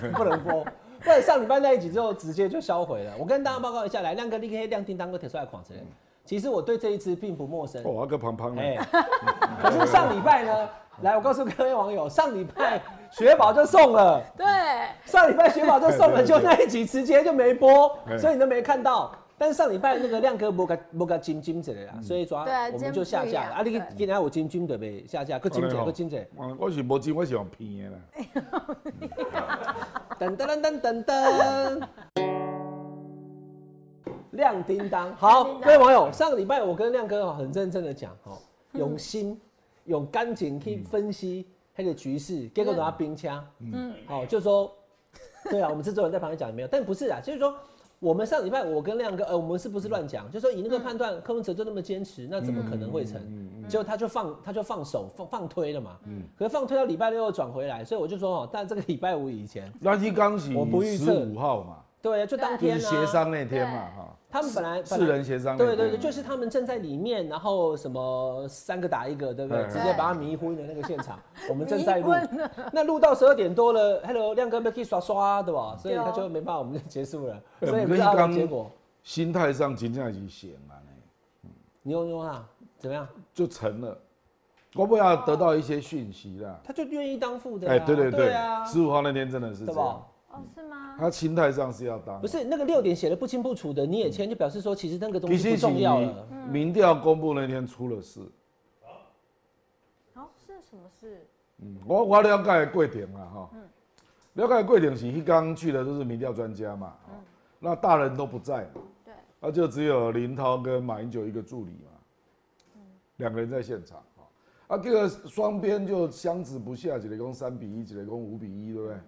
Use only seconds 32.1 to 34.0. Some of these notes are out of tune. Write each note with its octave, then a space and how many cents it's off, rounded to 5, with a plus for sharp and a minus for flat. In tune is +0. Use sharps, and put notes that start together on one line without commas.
D3 +0 F#3 +25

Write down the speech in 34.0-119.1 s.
亮叮当。好，各位网友，上个礼拜我跟亮哥很认真的讲，哦，用心、用感情去分析那个局势，结果拿冰枪，嗯，好，就说，对啊，我们制作人在旁边讲没有，但不是啊，就是说。我们上礼拜我跟亮哥，呃，我们是不是乱讲？就说以那个判断，柯文哲就那么坚持，那怎么可能会成？结果他就放他就放手放放推了嘛。可是放推到礼拜六又转回来，所以我就说哦，但这个礼拜五以前，那一刚起我不预测十五号嘛，对，就当天啊，协商那天嘛，哈。他们本来四人协商对对对，就是他们正在里面，然后什么三个打一个，对不对？直接把他迷昏的那个现场，我们正在录 那录到十二点多了，Hello 亮哥被可以刷刷，对吧？所以他就没办法，我们就结束了，哎所以不知道结果。心态上真正是险啊，呢，你用用啊，怎么样？就成了。我不要得到一些讯息啦。他就愿意当副的啊，哎，对对对啊，，十五号那天真的是这样，？哦是吗？他心态上是要当。不，是那个六点写的不清不楚的，你也签，就表示说其实那个东西不实重要了。是民调公布那天出了事。哦是什么事？嗯，我我了解的过程啊，哈，了解的过程是一刚去的都是民调专家嘛，嗯那大人都不在嘛，对，那就只有林涛跟马英九一个助理嘛，两个人在现场啊，啊，这个双边就相持不下，几个攻三比一，几个攻五比一，对不对？